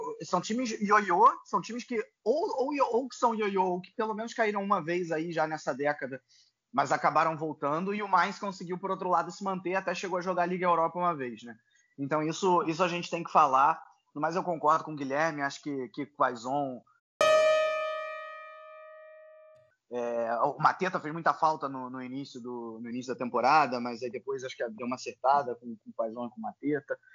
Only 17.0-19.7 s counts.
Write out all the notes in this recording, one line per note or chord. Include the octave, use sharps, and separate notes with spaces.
D5 D#5 D#6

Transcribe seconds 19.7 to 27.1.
é, o Mateta fez muita falta no, no, início do, no início da temporada, mas aí depois acho que deu uma acertada com, com o Quaison e com o Mateta.